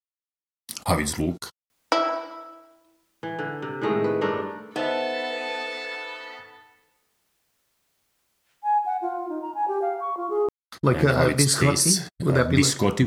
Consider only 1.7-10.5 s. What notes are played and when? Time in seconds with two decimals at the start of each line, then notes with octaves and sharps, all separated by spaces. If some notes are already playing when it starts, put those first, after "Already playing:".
1.92 E4
3.23 E3
3.39 D3
3.62 C3
3.82 A2 D#3 G#3 A3
4.04 B4
4.21 G2 A3 D4 A#4
4.76 B3 D#4 A4 C5 E5 A5
8.63 G#5
8.86 F#5
9.02 F4
9.29 D#4
9.42 A#5
9.55 G#5
9.68 G4
9.82 F5
10.00 C#6
10.17 F4
10.30 G#4